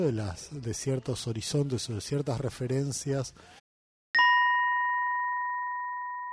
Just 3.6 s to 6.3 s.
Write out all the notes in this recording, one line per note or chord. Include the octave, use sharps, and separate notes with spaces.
B5 A#6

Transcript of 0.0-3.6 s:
De las de ciertos horizontes o de ciertas referencias